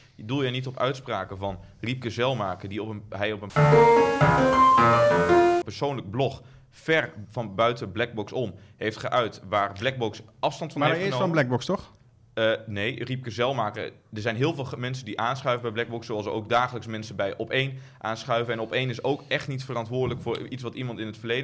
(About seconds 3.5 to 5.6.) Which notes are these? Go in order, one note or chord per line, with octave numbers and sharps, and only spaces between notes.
D2
A#3
C#4
C#2
C4
C6
A#2
D5
F2
F4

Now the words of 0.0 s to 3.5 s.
Je doel jij niet op uitspraken van Riepke Zelmaker, die op een, hij op een